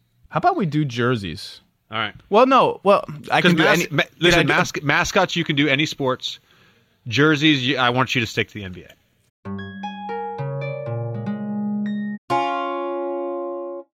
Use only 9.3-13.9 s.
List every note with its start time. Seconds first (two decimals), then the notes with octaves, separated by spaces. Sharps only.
9.45 G2
9.58 G#6
9.83 G#5
10.09 A#4
10.38 C#3
10.61 D5
10.86 A#2
11.14 G#3
11.26 G#3
11.86 A#6
12.30 C#4 F4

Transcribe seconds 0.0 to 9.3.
How about we do jerseys? All right. Well, no. Well, I can do mas- any. ma- listen, do- mas- mascots you can do any sports. Jerseys, you, I want you to stick to the NBA.